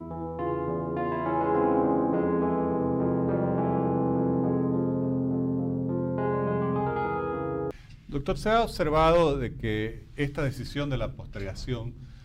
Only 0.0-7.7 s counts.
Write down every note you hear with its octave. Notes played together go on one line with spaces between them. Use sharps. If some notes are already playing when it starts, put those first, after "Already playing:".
Already playing: E2 E4
E3
C#3 F4
E2
E2 F4
E4
E3 C#4
G#3
C#3 C4
E2
F2 G#3
E3
C3
F2
F2 G3
E3
C3
F2
F2 G#3
F3
C3
F2
F2
F3
C3 G#3
G3
F2 G#3
G4
C#2 G#4
A#4
G#4
E3
C#3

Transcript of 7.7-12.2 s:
Doctor, se ha observado de que esta decisión de la postergación